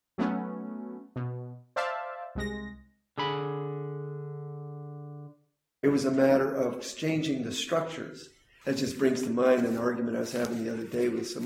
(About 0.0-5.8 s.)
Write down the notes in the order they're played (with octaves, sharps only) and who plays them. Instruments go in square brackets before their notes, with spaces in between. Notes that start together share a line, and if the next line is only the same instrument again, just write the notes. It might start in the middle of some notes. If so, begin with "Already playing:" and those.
[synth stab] F#3 A3 B3 C#4
B2
C5 D5 E5 F5 A5
C2 G#3 A#6
[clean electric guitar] D3 G#4 B5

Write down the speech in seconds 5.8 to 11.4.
It was a matter of exchanging the structures. That just brings to mind an argument I was having the other day with some